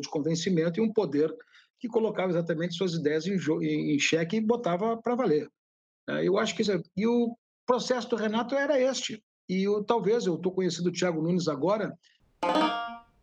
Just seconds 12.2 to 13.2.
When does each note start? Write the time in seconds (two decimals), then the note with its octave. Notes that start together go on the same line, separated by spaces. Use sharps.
12.43 F3
12.49 B3
12.55 D#4
12.61 A#3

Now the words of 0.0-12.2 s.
de convencimento e um poder que colocava exatamente suas ideias em, em, em xeque e botava para valer. É, eu acho que isso é, e o processo do Renato era este. E eu, talvez eu estou conhecendo o Thiago Nunes agora